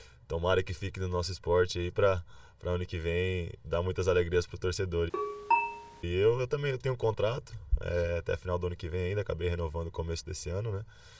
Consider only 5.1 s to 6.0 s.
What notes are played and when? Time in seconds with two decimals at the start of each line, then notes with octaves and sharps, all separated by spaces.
5.14 G#4
5.50 A#5